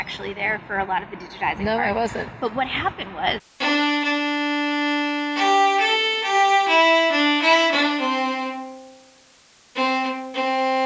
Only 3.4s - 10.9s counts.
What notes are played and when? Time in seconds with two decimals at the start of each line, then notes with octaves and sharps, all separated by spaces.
3.60 D4
4.04 D4
5.36 G4
5.80 A4
6.23 G4
6.68 E4
7.11 D4
7.42 E4
7.71 D4
8.00 C4
9.76 C4
10.34 C4